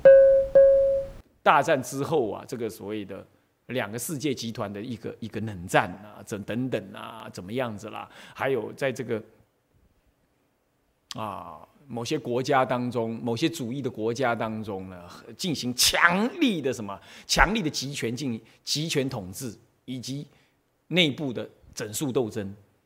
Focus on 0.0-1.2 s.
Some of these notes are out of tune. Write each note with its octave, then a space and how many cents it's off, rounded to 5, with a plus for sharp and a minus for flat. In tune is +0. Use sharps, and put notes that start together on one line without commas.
C#5 -40
C#5 -25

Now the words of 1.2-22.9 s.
大战之后啊，这个所谓的两个世界集团的一个一个冷战啊，等等等啊，怎么样子啦？还有在这个啊某些国家当中，某些主义的国家当中呢，进行强力的什么强力的集权进集权统治，以及内部的整肃斗争